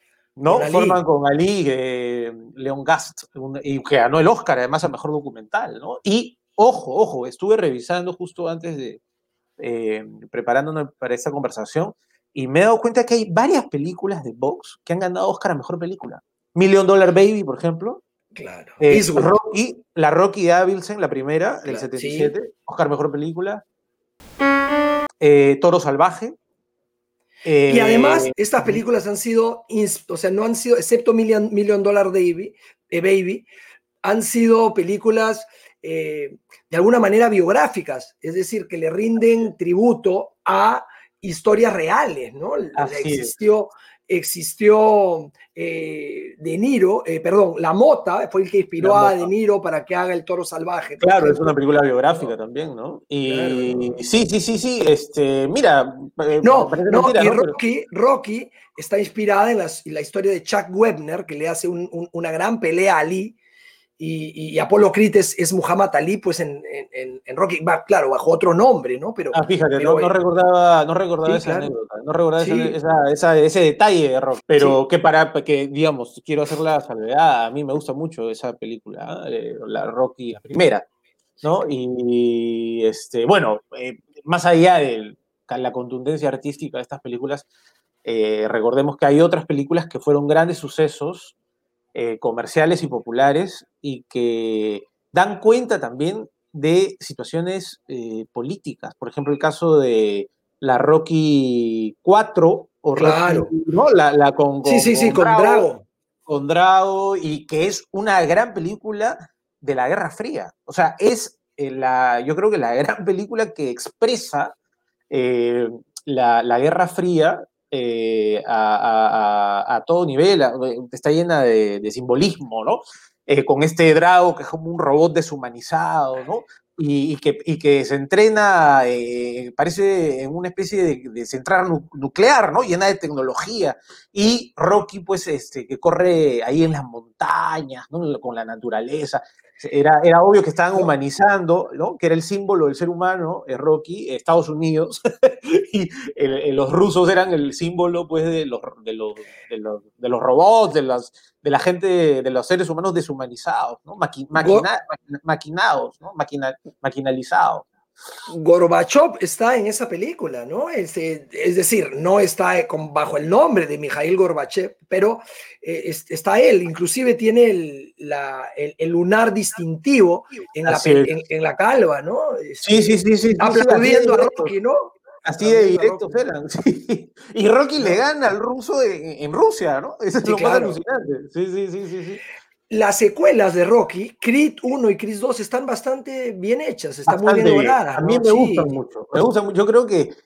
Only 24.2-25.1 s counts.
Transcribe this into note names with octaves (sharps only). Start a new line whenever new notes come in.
C#4
D4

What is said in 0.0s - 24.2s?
¿no? Forman con Ali, eh, Leon Gast, y que ganó el Oscar además al mejor documental, ¿no? Y ojo, ojo, estuve revisando justo antes de eh, preparándome para esta conversación y me he dado cuenta que hay varias películas de box que han ganado Oscar a mejor película. Million Dollar Baby, por ejemplo. Claro. Eh, Rocky, la Rocky de Avilsen, la primera, del 77, Oscar mejor película.